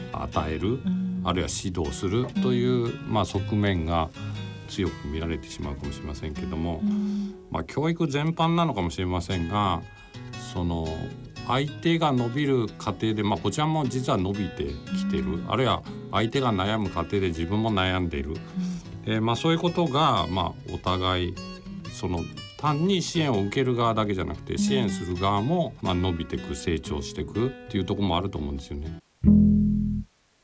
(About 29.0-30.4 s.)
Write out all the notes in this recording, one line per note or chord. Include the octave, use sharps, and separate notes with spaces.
E1 E2 G#3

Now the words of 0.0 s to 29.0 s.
与える、あるいは指導するという、まあ、側面が強く見られてしまうかもしれませんけども、まあ、教育全般なのかもしれませんがその相手が伸びる過程で、まあ、こちらも実は伸びてきてる、あるいは相手が悩む過程で自分も悩んでいる、えー、まあ、そういうことが、まあ、お互いその単に支援を受ける側だけじゃなくて支援する側も、まあ、伸びていく成長していくっていうところもあると思うんですよね。